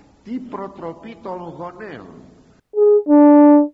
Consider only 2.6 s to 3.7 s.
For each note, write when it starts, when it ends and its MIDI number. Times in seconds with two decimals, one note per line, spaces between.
2.76 2.97 68
3.09 3.62 62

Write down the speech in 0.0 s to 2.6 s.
Τι προτροπή των γονέων.